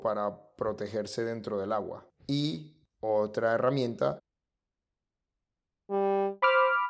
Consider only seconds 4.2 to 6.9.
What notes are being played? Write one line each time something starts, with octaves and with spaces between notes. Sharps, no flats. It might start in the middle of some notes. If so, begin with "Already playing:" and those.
G3
C5 B5 D6 F6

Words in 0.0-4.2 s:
para protegerse dentro del agua. Y otra herramienta